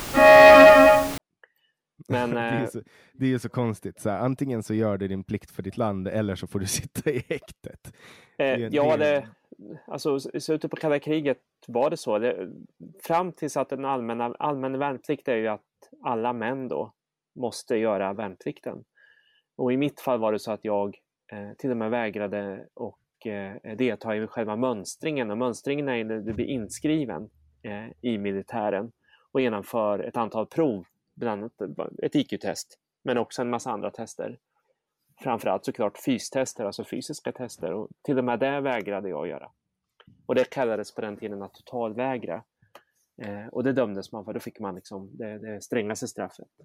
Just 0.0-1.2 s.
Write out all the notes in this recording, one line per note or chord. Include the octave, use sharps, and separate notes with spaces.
C#4 D#5